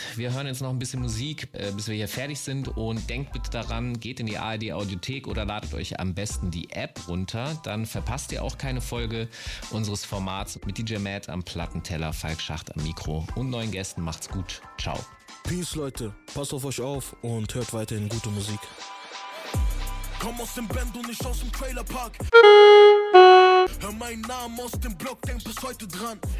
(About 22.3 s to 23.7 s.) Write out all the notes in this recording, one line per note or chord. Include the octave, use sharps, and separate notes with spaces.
A#4
G#4
F#4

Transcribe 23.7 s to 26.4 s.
Hör meinen Namen aus dem Block, denk bis heute dran.